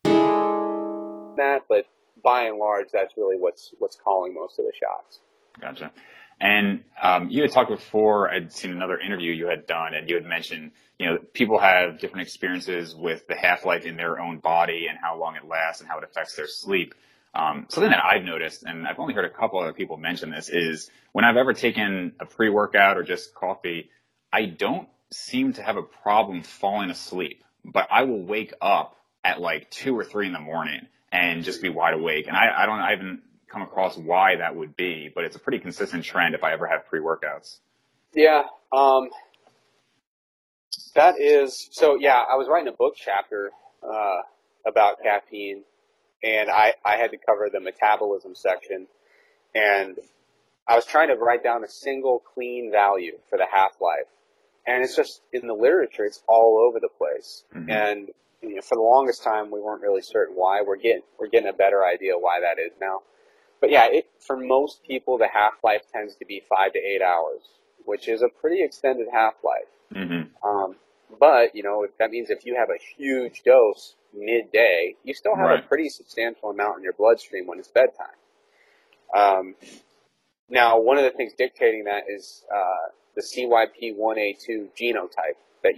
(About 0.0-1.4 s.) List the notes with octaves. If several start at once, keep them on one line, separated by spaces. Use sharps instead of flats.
G#3 D4 E4 A4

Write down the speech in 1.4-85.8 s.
that, but by and large, that's really what's what's calling most of the shots. Gotcha. And um, you had talked before. I'd seen another interview you had done, and you had mentioned, you know, people have different experiences with the half life in their own body and how long it lasts and how it affects their sleep. Um, something that I've noticed, and I've only heard a couple other people mention this, is when I've ever taken a pre-workout or just coffee, I don't seem to have a problem falling asleep, but I will wake up at like two or three in the morning and just be wide awake. And I, I don't, I haven't come across why that would be, but it's a pretty consistent trend if I ever have pre-workouts. Yeah. Um, that is, so yeah, I was writing a book chapter, uh, about caffeine and I, I had to cover the metabolism section and I was trying to write down a single clean value for the half-life. And it's just in the literature, it's all over the place. Mm-hmm. And you know, for the longest time, we weren't really certain why. We're getting we're getting a better idea why that is now. But yeah, it, for most people, the half life tends to be five to eight hours, which is a pretty extended half life. Mm-hmm. Um, but you know that means if you have a huge dose midday, you still have right. a pretty substantial amount in your bloodstream when it's bedtime. Um, now, one of the things dictating that is uh, the CYP1A2 genotype that